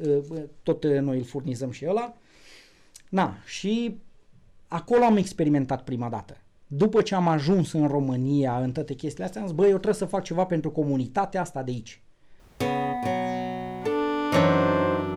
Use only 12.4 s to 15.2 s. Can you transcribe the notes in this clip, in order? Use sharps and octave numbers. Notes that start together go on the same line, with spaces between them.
C#3 B3
B2 F#3
D4 A4
F#2 E3 D#4 C5 C#5 A5